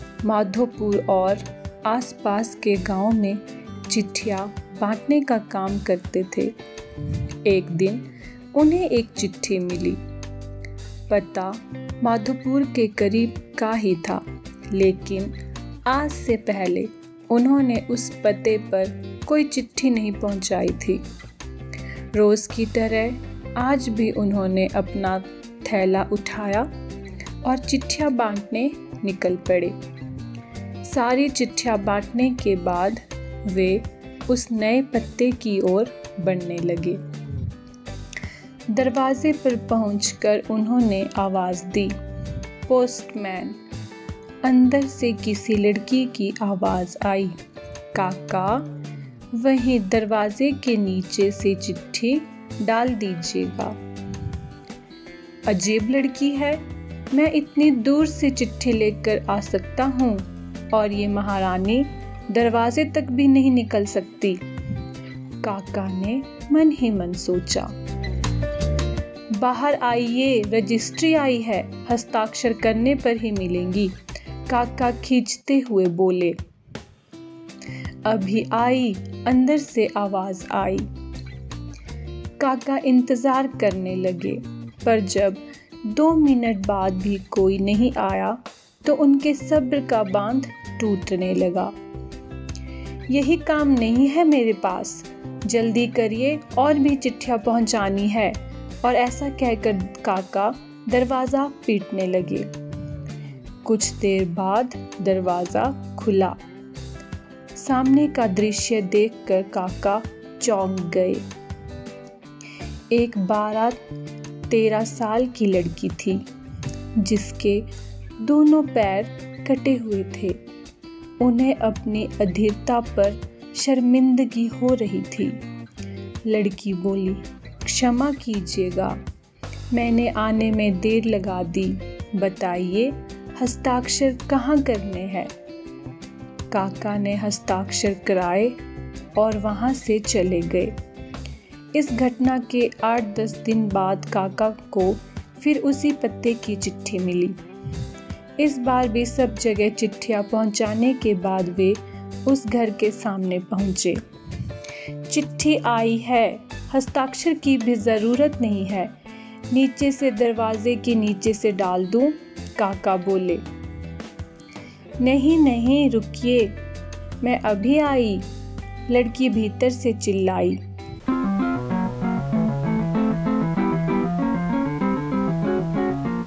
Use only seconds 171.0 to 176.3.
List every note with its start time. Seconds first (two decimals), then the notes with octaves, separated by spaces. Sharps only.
171.08 C4 F4
171.23 G3
171.39 C4 F4
171.55 B2
171.70 F#3 A#3
171.86 B2
172.02 F#3 A#3
172.17 C#3
172.33 E3 A3
172.48 C#3
172.63 E3 A3
172.79 E3
172.95 A3 C4
173.10 E3
173.26 A3 C4
173.41 E3
173.57 G3 B3 E4 G4
173.72 E3
173.88 G3 B3 E4 G4
174.03 F3
174.19 A#3 C#4
174.34 F3
174.49 A#3 C#4
174.65 D3
174.81 G3 C4
174.97 D3
175.12 G3 C4
175.28 E3
175.42 G#3 C#4 F#4
175.58 E3
175.74 G#3 C#4 F#4
175.89 C#3
176.05 F3 A#3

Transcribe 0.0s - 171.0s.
माधोपुर और आसपास के गाँव में चिट्ठियाँ बांटने का काम करते थे। एक दिन उन्हें एक चिट्ठी मिली। पता माधोपुर के करीब का ही था, लेकिन आज से पहले उन्होंने उस पते पर कोई चिट्ठी नहीं पहुंचाई थी। रोज की तरह आज भी उन्होंने अपना थैला उठाया और चिट्ठियाँ बांटने निकल पड़े। सारी चिट्ठियाँ बांटने के बाद वे उस नए पत्ते की ओर बढ़ने लगे। दरवाजे पर पहुंचकर उन्होंने आवाज़ दी, पोस्टमैन, अंदर से किसी लड़की की आवाज़ आई। काका, वहीं दरवाजे के नीचे से चिट्ठी डाल दीजिएगा। अजीब लड़की है, मैं इतनी दूर से चिट्ठी लेकर आ सकता हूँ? और ये महारानी दरवाजे तक भी नहीं निकल सकती। काका ने मन ही मन सोचा। बाहर आइए रजिस्ट्री आई है, हस्ताक्षर करने पर ही मिलेंगी, काका खींचते हुए बोले। अभी आई, अंदर से आवाज़ आई। काका इंतज़ार करने लगे, पर जब दो मिनट बाद भी कोई नहीं आया तो उनके सब्र का बाँध टूटने लगा। यही काम नहीं है मेरे पास। जल्दी करिए और भी चिट्ठियाँ पहुँचानी है। और ऐसा कहकर काका दरवाज़ा पीटने लगे। कुछ देर बाद दरवाज़ा खुला। सामने का दृश्य देखकर काका चौंक गए। एक बारह तेरह साल की लड़की थी, जिसके दोनों पैर कटे हुए थे। उन्हें अपनी अधीरता पर शर्मिंदगी हो रही थी। लड़की बोली, क्षमा कीजिएगा। मैंने आने में देर लगा दी। बताइए, हस्ताक्षर कहाँ करने हैं? काका ने हस्ताक्षर कराए और वहाँ से चले गए। इस घटना के आठ दस दिन बाद काका को फिर उसी पत्ते की चिट्ठी मिली। इस बार भी सब जगह चिट्ठियाँ पहुँचाने के बाद वे उस घर के सामने पहुँचे। चिट्ठी आई है। हस्ताक्षर की भी ज़रूरत नहीं है। नीचे से दरवाजे के नीचे से डाल दूँ? काका बोले। नहीं नहीं, रुकिए। मैं अभी आई। लड़की भीतर से चिल्लाई।